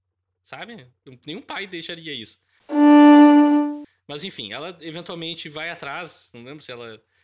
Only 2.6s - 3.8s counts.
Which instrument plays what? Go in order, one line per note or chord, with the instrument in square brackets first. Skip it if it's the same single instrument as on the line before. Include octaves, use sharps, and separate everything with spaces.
[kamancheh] D4